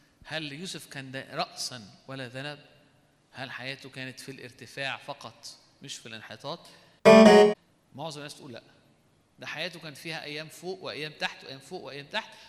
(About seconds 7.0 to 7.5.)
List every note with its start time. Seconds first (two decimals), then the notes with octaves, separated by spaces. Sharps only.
7.06 G3 A3
7.26 F#3 G#3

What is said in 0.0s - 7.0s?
هل يوسف كان راسا ولا ذنب؟ هل حياته كانت في الارتفاع فقط مش في الانحطاط؟